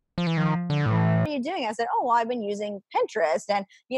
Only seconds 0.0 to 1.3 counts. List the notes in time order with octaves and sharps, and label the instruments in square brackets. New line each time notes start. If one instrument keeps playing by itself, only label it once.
[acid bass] F3
E3
[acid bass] D#3 [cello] F3
[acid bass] D3
[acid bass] A2 [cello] E3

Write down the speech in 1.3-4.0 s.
are you doing?" I said, "Oh, well, I've been using Pinterest, and you